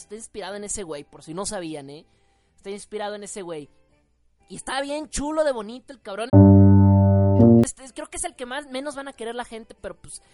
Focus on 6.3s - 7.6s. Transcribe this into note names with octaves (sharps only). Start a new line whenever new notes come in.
G2
A#2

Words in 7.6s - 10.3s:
Este, creo que es el que más menos van a querer la gente, pero pues.